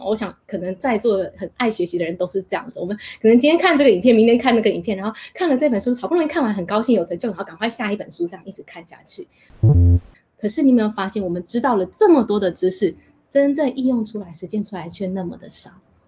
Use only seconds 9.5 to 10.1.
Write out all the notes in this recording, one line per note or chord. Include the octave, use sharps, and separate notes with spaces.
A2
D3
F2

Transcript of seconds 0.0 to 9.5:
我想可能在座很爱学习的人都是这样子。我们可能今天看这个影片，明天看那个影片，然后看了这本书，好不容易看完，很高兴有成就，然后赶快下一本书，这样一直看下去。